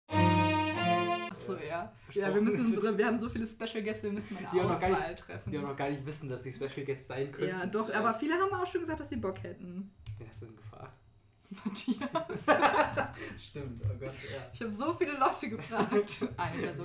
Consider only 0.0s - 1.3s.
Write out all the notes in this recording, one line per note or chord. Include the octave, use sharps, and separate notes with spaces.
G2 F3 D#4
A2 F3 F4